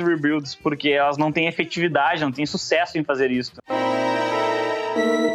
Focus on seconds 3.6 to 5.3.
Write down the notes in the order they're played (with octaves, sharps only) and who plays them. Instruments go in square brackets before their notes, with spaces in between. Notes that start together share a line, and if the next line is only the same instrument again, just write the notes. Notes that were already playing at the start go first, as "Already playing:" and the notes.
[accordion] A#2 D#4 [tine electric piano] C4 [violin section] E4 G5 A#5
[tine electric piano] A4
[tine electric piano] A3 [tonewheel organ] A#3 D#4 A#4 [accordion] E5 [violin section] B6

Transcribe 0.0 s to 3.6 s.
rebuilds, porque elas não têm efetividade, não têm sucesso em fazer isso.